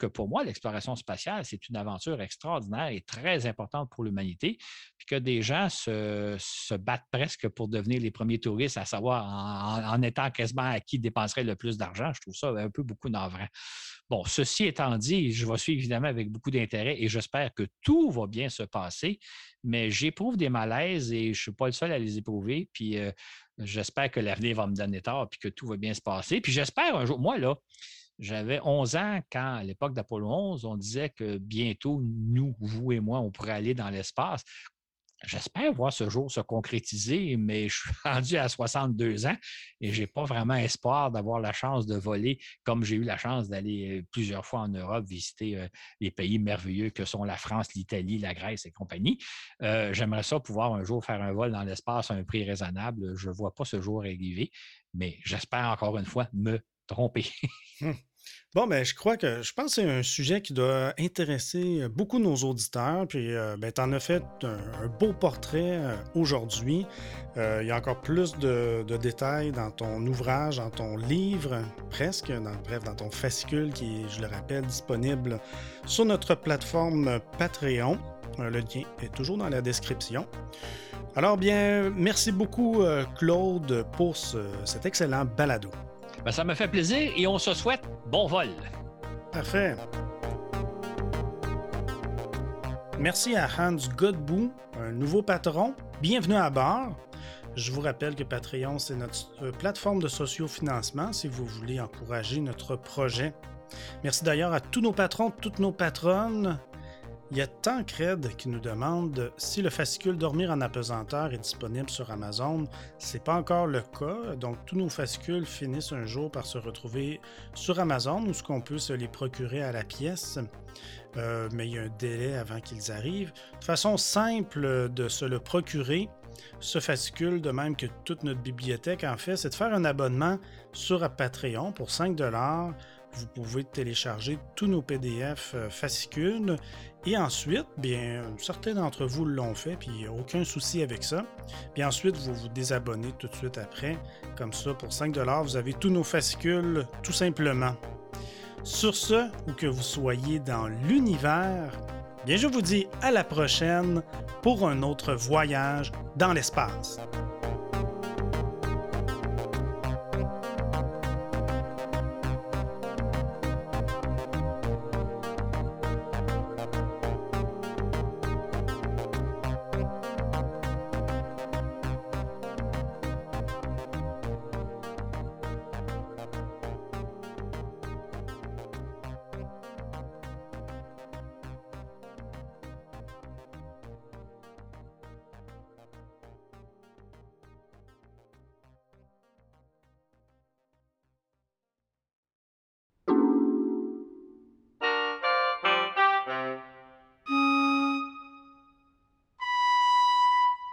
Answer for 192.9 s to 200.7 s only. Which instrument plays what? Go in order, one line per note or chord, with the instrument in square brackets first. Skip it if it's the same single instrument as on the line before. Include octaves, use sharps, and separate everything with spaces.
[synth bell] A#3 C#4 D4 E4 F#4 G#4
[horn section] D4 F#4 A#4
C5 D5 F5
F3 G3 C4 D5
G4
C3
[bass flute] C#4 [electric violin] D#6
[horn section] B5